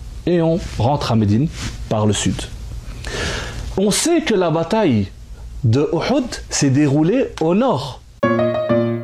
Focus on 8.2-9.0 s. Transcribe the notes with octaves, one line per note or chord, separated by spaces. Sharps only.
A#2 C#5
D#5
D#5
A#2 D5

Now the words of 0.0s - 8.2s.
et on rentre à Médine par le sud. On sait que la bataille de Uhud s'est déroulée au nord